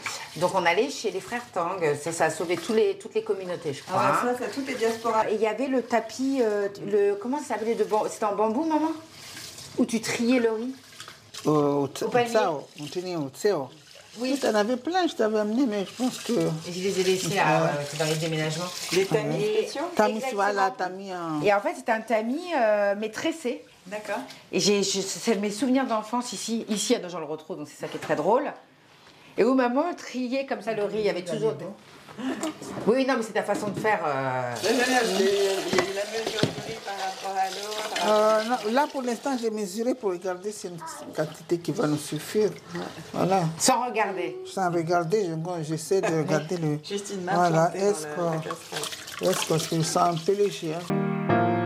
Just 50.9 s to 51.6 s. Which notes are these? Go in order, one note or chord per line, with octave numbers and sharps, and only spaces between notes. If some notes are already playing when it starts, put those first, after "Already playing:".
Already playing: D#3 G3 A#3
A2 F3 A#3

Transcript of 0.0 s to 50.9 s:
donc on allait chez les frères Tang. Ça, ça a sauvé tous les, toutes les communautés, je crois. Ah, ça, c'est toutes les diasporas. Et il y avait le tapis, euh, le comment ça s'appelait C'était en bambou, maman? Où tu triais le riz? Au, au, Au palmier. tsao, on tenait au tsao. Oui. Tu en avais plein, je t'avais amené, mais je pense que. Et je les ai laissés là, euh, c'est dans les déménagements. Les tamis Et- spéciaux T'as mis, Exactement. voilà, t'as mis un. Et en fait, c'était un tamis, euh, mais tressé. D'accord. Et j'ai, c'est mes souvenirs d'enfance ici. Ici, à Nogent le retrouve, donc c'est ça qui est très drôle. Et où maman triait comme ça le riz. Il y avait toujours. Oui, non, mais c'est ta façon de faire. euh, Il y a eu la mesure du riz par rapport à l'autre. Euh, là, pour l'instant, j'ai mesuré pour regarder si c'est une quantité qui va nous suffire. Voilà. Sans regarder. Sans regarder, je- j'essaie de regarder le. Juste une main Voilà. Est-ce que, est-ce que je me sens un peu léger hein?